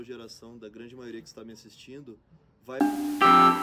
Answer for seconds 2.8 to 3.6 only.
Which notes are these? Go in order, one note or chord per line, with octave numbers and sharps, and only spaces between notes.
D4
F2 G4 E6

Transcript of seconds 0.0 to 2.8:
geração, da grande maioria que está me assistindo, vai